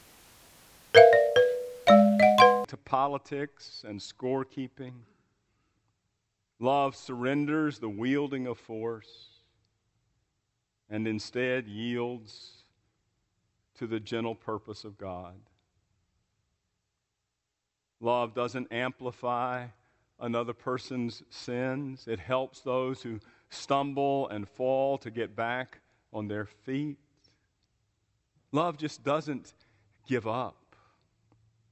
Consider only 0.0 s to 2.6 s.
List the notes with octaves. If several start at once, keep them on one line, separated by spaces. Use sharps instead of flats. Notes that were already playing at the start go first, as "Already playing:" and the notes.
A#4 B4 E5 F5
D5
B4
G#3 D5 F5
D#5 F#5
B4 F#5 C6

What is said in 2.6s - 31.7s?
to politics and scorekeeping. Love surrenders the wielding of force and instead yields to the gentle purpose of God. Love doesn't amplify another person's sins, it helps those who stumble and fall to get back on their feet. Love just doesn't give up.